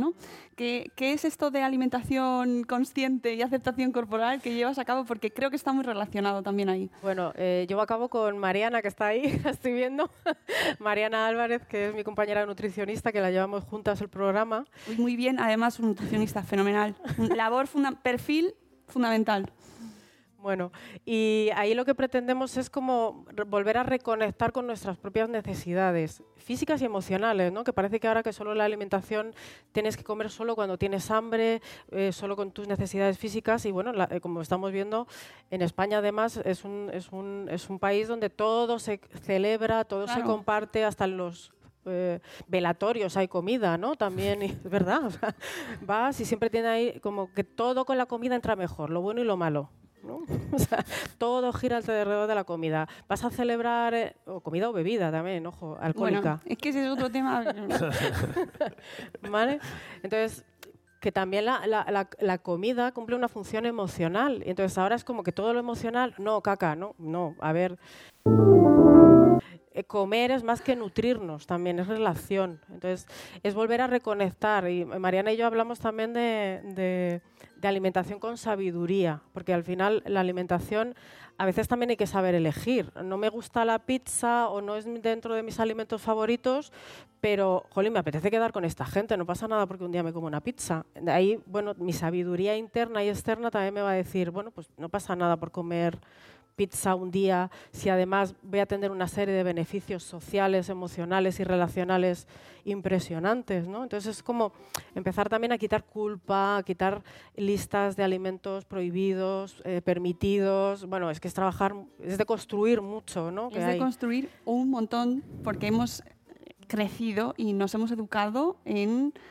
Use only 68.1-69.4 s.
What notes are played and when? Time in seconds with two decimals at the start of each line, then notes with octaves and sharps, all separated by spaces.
68.26 A2 A4
68.39 G4
68.52 E3 G3 F4
68.64 D4
68.77 E2 E4
68.86 D4
68.94 E4
69.02 C3 G3 A#3
69.22 F4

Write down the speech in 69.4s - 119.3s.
eh, comer es más que nutrirnos también, es relación. Entonces, es volver a reconectar. Y Mariana y yo hablamos también de- de alimentación con sabiduría, porque al final la alimentación a veces también hay que saber elegir. No me gusta la pizza o no es dentro de mis alimentos favoritos, pero, jolín, me apetece quedar con esta gente, no pasa nada porque un día me como una pizza. De ahí, bueno, mi sabiduría interna y externa también me va a decir, bueno, pues no pasa nada por comer pizza un día, si además voy a tener una serie de beneficios sociales, emocionales y relacionales impresionantes, ¿no? Entonces es como empezar también a quitar culpa, a quitar listas de alimentos prohibidos, eh, permitidos. Bueno, es que es trabajar, es de construir mucho, ¿no? Que Es de hay. construir un montón porque hemos crecido y nos hemos educado en